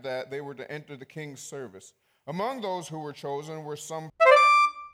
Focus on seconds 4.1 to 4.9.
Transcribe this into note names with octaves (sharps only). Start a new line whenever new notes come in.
E5
C5
D5
D6